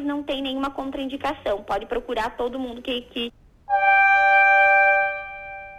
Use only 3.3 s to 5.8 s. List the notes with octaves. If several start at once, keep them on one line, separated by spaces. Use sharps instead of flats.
D5 G5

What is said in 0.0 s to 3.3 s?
não tem nenhuma contraindicação. Pode procurar todo mundo que, que